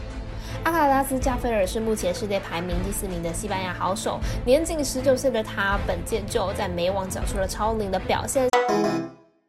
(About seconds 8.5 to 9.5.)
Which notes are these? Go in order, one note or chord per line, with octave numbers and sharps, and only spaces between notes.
B3
E3 G#3
C3 E3